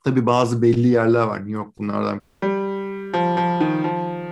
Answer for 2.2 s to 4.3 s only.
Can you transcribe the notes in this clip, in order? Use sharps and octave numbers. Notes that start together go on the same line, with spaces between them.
G3
F3
F3
D#3
F3